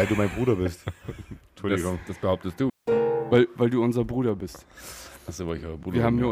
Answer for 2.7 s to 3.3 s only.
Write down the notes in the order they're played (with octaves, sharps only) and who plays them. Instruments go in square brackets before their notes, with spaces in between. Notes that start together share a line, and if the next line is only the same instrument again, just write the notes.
[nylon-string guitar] D2 C3 E3 A3 G#4 A#4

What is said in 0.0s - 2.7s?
Weil du mein Bruder bist. Entschuldigung. Das, das behauptest du.